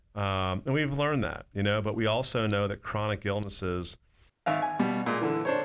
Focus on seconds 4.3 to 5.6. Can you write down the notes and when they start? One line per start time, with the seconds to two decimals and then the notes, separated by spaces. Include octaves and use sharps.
4.46 G#1 E5 F5
4.62 G#5
4.79 B2 G3
5.06 A#2 G#3
5.21 D3 E3
5.45 D4 C5 C#5